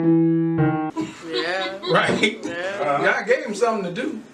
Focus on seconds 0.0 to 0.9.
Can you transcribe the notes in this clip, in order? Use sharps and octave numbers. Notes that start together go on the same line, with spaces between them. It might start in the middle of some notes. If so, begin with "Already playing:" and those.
Already playing: E3
D#3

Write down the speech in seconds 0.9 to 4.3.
Yeah. Right? Yeah. Uh-huh. God gave him something to do.